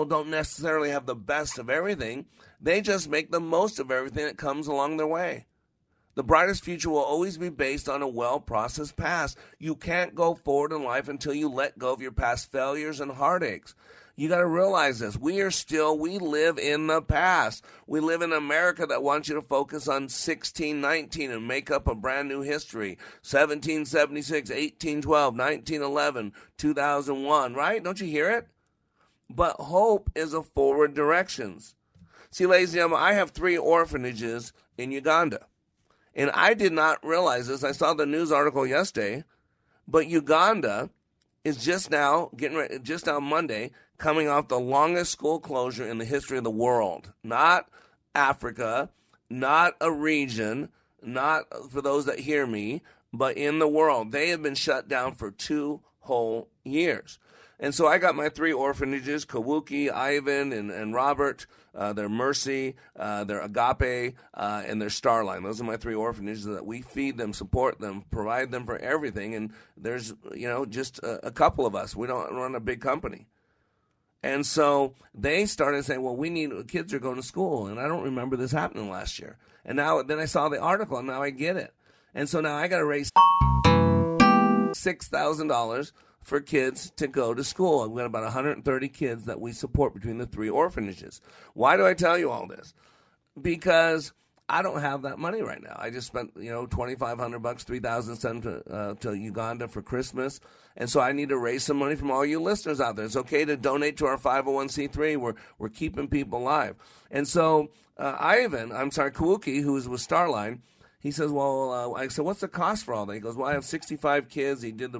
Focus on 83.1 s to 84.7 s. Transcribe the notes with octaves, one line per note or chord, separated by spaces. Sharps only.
A#5 C#6
C2
F#2 C3 E3 A3
G#3 A#3 B3 G4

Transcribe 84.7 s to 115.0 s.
$6,000 for kids to go to school. We've got about 130 kids that we support between the three orphanages. Why do I tell you all this? because I don't have that money right now. I just spent, you know, 2500 bucks, 3000 sent to, uh, to Uganda for Christmas. And so I need to raise some money from all you listeners out there. It's okay to donate to our 501c3. We're, we're keeping people alive. And so, uh, Ivan, I'm sorry, Kawuki, who is with Starline, he says, Well, uh, I said, What's the cost for all that? He goes, Well, I have 65 kids. He did the